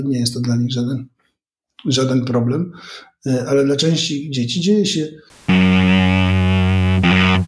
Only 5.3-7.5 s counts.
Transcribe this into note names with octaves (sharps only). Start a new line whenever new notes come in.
F#2
F2
F#2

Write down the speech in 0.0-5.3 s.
Nie jest to dla nich żaden, żaden problem, ale dla części dzieci dzieje się